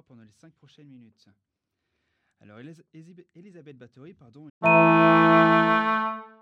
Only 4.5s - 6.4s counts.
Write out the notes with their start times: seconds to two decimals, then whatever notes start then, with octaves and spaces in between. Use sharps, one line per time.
4.64 E3 A3 E5 A#5 D#7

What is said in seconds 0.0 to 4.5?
pendant les cinq prochaines minutes. Alors, Elis- Elisabeth Elisabeth Bathory pardon,